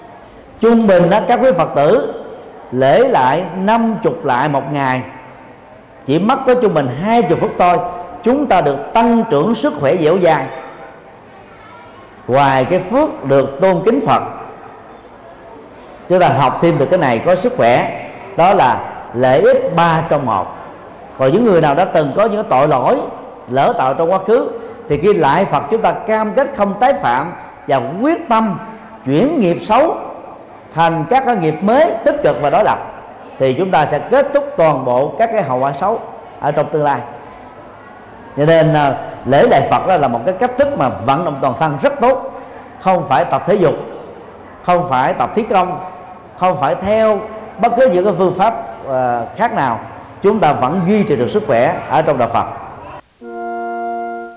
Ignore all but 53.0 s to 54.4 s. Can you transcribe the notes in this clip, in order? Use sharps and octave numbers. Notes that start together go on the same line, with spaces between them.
A#3 F4 F5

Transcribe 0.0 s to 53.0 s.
Trung bình đó, các quý Phật tử lễ lại năm chục lại một ngày. Chỉ mất có trung bình hai chục phút thôi, chúng ta được tăng trưởng sức khỏe dẻo dai. Ngoài cái phước được tôn kính phật, chúng ta học thêm được cái này có sức khỏe, đó là lợi ích ba trong một. Còn những người nào đã từng có những tội lỗi lỡ tạo trong quá khứ, thì khi lại phật chúng ta cam kết không tái phạm và quyết tâm chuyển nghiệp xấu thành các cái nghiệp mới tích cực và đối lập, thì chúng ta sẽ kết thúc toàn bộ các cái hậu quả xấu ở trong tương lai. Cho nên à, lễ đại phật đó là một cái cách thức mà vận động toàn thân rất tốt. Không phải tập thể dục, không phải tập khí công, không phải theo bất cứ những cái phương pháp à, khác nào. Chúng ta vẫn duy trì được sức khỏe ở trong đạo phật